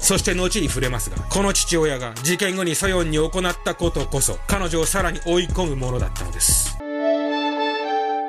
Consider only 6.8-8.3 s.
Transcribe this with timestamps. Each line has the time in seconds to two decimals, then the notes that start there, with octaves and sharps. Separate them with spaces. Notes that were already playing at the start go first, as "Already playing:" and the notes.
Already playing: D4 A4
7.00 E5
7.28 A5
7.56 A5
7.84 G5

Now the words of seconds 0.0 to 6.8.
そして後に触れますが、この父親が事件後にソヨンに行ったことこそ、彼女をさらに追い込むものだったのです。